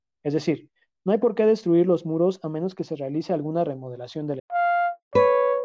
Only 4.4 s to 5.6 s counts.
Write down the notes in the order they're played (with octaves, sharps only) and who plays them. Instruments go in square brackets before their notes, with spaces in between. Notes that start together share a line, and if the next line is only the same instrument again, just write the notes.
[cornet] F5
[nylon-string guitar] B4 [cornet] C#5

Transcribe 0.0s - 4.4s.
Es decir, no hay por qué destruir los muros a menos que se realice alguna remodelación del